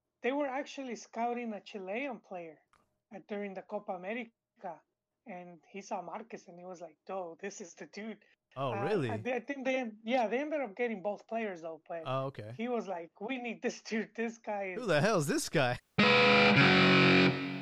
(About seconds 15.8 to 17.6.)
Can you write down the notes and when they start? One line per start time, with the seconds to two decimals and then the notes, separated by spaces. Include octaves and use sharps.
15.99 G#3 B4
16.56 C#3 F#3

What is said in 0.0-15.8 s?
they were actually scouting a Chilean player at, during the Copa America, and he saw Marquez and he was like, "Oh, this is the dude." Oh, Uh, really? I, I think they yeah they ended up getting both players though, but oh, okay. he was like, "We need this dude. This guy Who the hell is this guy?